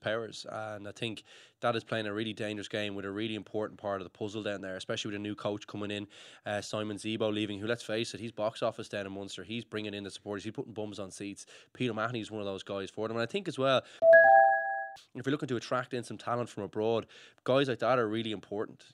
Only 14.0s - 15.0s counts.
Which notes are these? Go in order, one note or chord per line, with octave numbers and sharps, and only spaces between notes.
E5
G#6
G5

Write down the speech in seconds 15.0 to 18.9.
if you're looking to attract in some talent from abroad, guys like that are really important.